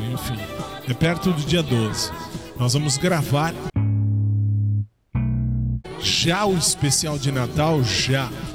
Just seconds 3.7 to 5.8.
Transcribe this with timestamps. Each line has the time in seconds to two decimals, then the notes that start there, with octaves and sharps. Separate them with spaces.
3.76 G#2 C#4
5.14 B1 A3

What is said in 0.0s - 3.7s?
enfim. É perto do dia 12. Nós vamos gravar